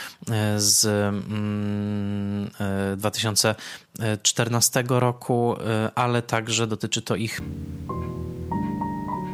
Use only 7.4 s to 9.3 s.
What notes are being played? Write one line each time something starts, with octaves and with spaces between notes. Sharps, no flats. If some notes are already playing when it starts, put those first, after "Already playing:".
Already playing: F1 D#2 C#3
F1 E2 B2 C6
A1 G2 D3 G3 A#5
A#5
B5
D3 F#3 A#5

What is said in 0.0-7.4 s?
e, z 2000 mm, 2014 roku, y, ale także dotyczy to ich